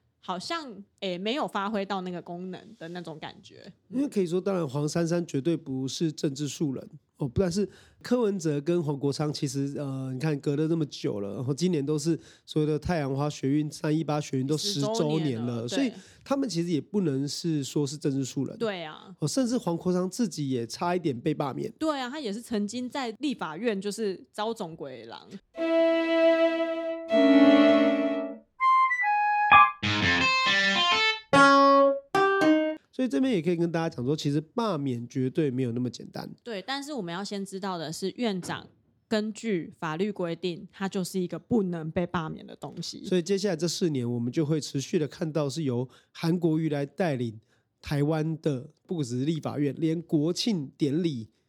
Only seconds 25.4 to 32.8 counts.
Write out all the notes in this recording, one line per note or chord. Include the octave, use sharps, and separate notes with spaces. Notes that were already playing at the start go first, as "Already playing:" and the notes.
E4 E5
A3 C#4 D4 A#4 E5
C6
B6
G#5
G#5 C6 D6
G#2
F2
C5
G3
F4
A4
C#4
G4
D#4